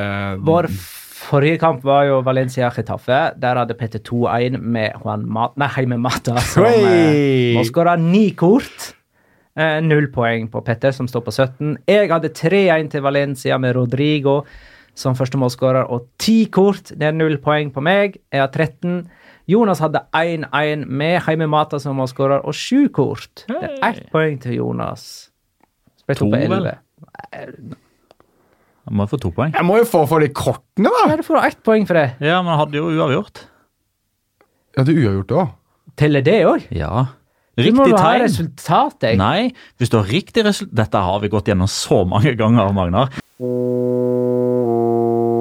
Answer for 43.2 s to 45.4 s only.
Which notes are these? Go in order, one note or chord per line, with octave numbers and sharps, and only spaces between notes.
B2
A#2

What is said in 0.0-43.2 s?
Vår forrige kamp var jo Valencia-Chetaffe. Der hadde Petter 2-1 med Juan Mat Nei, Heime Mata, som Oi! eh, må skåre ni kort. Eh, null poeng på Petter, som står på 17. Jeg hadde 3-1 til Valencia med Rodrigo som første målskårer, og ti kort. Det er null poeng på meg. Jeg har 13. Jonas hadde 1-1 med Heime Mata som målskårer, og sju kort. Det er ett poeng til Jonas. Spilt To, på vel? 11. Han må få to poeng. Jeg må jo få for de kortene, da! Ja, du får ett poeng for det. Ja, men han hadde jo uavgjort. Ja, du uavgjort det òg. Teller det òg? Ja. Riktig tegn. Du må jo ha resultat, jeg. Nei, hvis du har riktig resultat Dette har vi gått gjennom så mange ganger, Magnar.